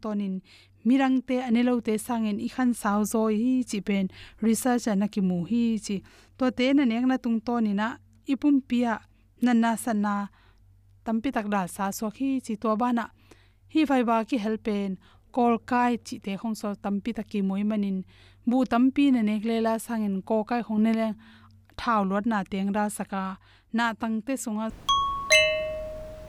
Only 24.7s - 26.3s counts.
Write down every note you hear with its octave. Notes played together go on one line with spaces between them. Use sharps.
C#6
D#5 C7 E7 F#7